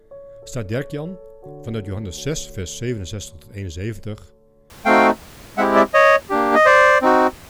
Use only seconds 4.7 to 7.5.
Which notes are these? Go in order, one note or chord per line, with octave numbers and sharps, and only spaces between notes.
A3 C4 D#4 F#4 F5 G5
G#3 C4 E4 G4 E5 F#5
D5 E5
C#5 D#5
A#3 D4 G4
D#5
C5 D5
C4 D#4 F#4